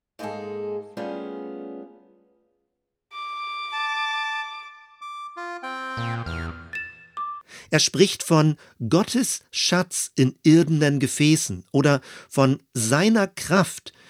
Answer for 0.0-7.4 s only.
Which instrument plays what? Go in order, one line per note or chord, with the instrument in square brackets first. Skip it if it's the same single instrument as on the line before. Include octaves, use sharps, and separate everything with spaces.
[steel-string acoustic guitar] G#2 G#3 A#3 C#4 G#4 A4
G3 A3 B3 C#4 F4 G#4
[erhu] D6
[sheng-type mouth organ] A5
[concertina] D6
F4
C4 G5
[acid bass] A#2
[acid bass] E2 [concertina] F6
[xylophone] A6 E7
D6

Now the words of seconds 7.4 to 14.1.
Er spricht von Gottes Schatz in irdenen Gefäßen oder von seiner Kraft,